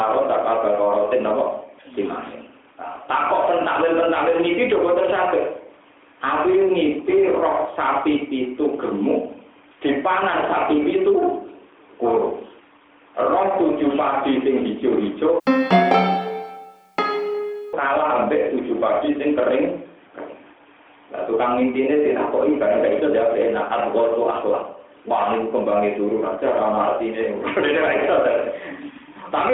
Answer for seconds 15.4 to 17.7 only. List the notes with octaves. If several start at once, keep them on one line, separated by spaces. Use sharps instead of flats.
C4
F#3 F5
A4 G5
G#4